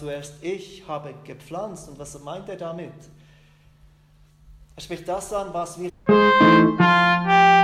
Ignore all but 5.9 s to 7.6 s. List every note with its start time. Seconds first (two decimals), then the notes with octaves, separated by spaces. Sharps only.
6.09 G#3 C5
6.41 E3 A3 D#4
6.80 F3 F4
7.27 G4